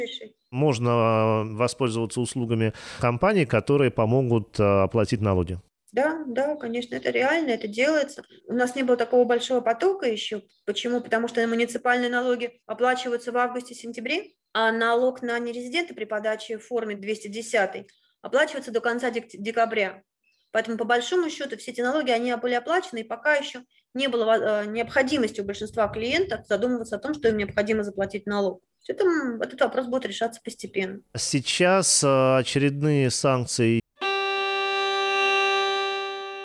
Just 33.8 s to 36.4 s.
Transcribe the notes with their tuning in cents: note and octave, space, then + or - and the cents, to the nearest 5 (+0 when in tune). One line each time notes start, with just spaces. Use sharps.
G4 +0 D5 -5